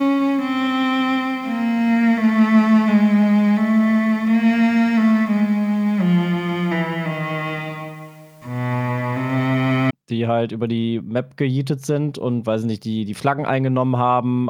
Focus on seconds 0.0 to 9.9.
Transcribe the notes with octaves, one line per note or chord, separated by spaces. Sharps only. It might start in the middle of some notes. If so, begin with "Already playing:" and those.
Already playing: C#4
C4
A#3
A3
G#3
A3
A#3
A3
G#3
F3
E3
D#3
B2
C3